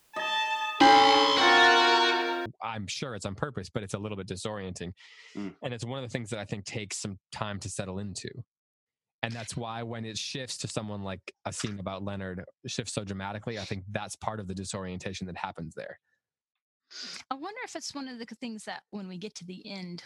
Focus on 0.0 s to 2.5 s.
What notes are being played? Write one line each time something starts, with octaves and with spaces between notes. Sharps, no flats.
D#5 A5
C#4 D4 A4 B5 C6
C4 F4 F#4 A#4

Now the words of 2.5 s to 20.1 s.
I'm sure it's on purpose, but it's a little bit disorienting. Mm. And it's one of the things that I think takes some time to settle into. And that's why when it shifts to someone like a scene about Leonard shifts so dramatically, I think that's part of the disorientation that happens there. I wonder if it's one of the things that when we get to the end,